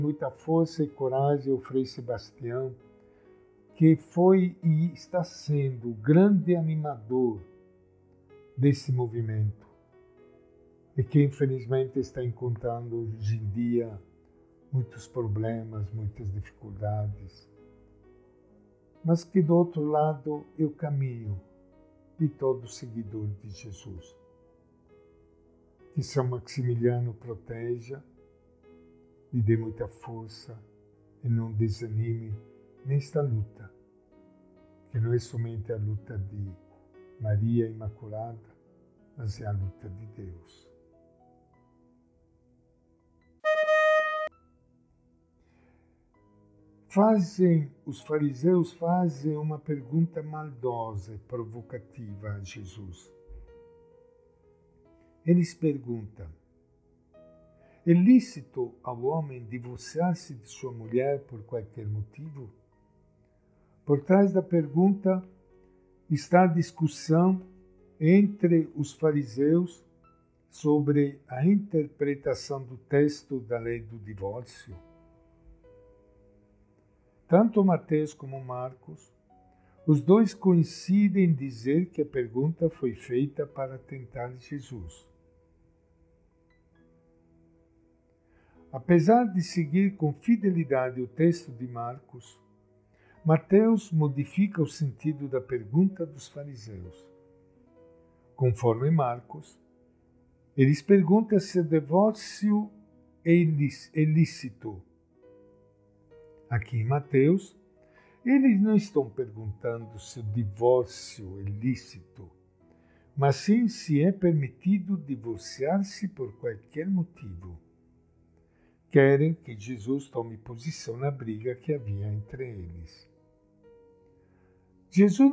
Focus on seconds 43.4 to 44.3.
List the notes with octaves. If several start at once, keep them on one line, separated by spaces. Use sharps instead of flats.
D#5
D#5
D#5